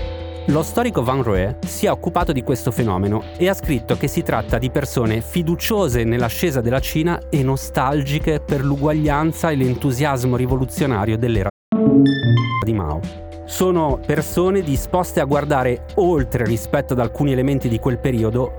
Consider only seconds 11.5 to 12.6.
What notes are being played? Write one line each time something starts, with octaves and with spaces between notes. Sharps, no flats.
A3
C#3
A6
A#2
C6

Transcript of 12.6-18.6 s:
di Mao sono persone disposte a guardare oltre rispetto ad alcuni elementi di quel periodo